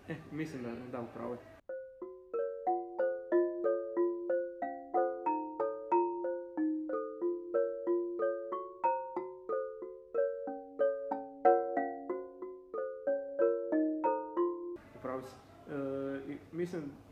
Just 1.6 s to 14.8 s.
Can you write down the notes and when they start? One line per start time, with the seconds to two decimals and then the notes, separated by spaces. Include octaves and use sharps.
1.69 C5
2.02 F#4
2.34 A#4
2.39 C#5
2.67 F4 F#5
2.99 A4 C5 A5
3.32 F4 D#5
3.64 A4 C#5
3.97 F4
4.30 C5
4.62 C#4 F5
4.94 F4 A4 C5 F#5
5.26 D#4 A#5
5.60 A4 C#5 A5
5.92 F4 A#5
6.24 C5
6.57 D#4
6.89 A4 C5
7.22 F4
7.54 A#4 C#5
7.87 F4
8.19 A4 C#5
8.52 F#4 C#6
8.84 C5 A#5
9.16 F#4 A5
9.49 A4 C5
9.82 F#4
10.14 A#4 C#5
10.47 C#4
10.79 A4 C#5
11.11 C#4 A5
11.45 F4 A#4 C#5 F#5
11.77 C#4 F5
12.10 F#4 C5
12.42 F#4
12.74 A4 C5
13.07 C#4 C#5
13.39 F4 A#4 C#5
13.72 D#4 D#5
14.04 A4 C5 A#5
14.37 F4 C6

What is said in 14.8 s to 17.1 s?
Upravo si. E, i mislim,